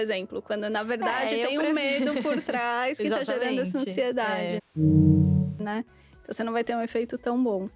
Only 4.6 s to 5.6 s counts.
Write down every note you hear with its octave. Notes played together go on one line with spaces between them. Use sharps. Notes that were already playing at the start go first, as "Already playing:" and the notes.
F#2 D3 D#3 F#3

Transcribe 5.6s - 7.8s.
né? Então você não vai ter um efeito tão bom.